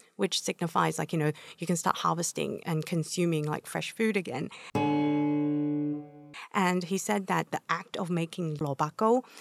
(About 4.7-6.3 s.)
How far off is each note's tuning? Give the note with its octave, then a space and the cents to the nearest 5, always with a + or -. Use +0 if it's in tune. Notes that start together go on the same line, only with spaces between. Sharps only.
D3 +10 C#5 +0 G#5 +35